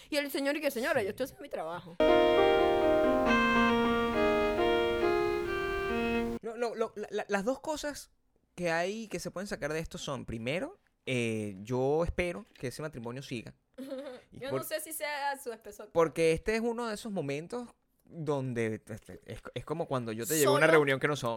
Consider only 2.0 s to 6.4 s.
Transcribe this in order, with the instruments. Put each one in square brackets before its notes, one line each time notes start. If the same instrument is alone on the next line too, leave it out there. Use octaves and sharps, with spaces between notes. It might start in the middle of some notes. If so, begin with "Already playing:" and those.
Already playing: [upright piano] C4 D#4 [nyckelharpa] A#4
[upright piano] F4
G4
F4
D#4
C4
[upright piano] A#3 [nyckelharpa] C5
[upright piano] A#3
[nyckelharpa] A#4
[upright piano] A#3
[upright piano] D#4 [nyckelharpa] G#4
[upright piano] F4 [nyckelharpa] A#4
[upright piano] F4 [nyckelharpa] G#4
[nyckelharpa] G4
A#3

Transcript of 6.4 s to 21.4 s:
Lo- lo- lo- la- la- las dos cosas que hay que se pueden sacar de esto son, primero, eh, yo espero que ese matrimonio siga. Yo por- no sé si sea su esposo. Porque este es uno de esos momentos donde este, es, es como cuando yo te llevo a una reunión que no son.